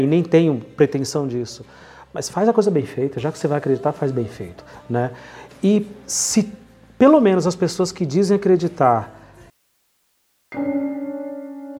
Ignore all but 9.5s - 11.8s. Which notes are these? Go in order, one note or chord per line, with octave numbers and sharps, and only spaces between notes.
C#4 D4 C7